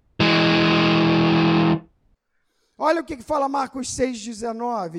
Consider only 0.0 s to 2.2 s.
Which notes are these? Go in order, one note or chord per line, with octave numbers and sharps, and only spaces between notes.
E3 G#3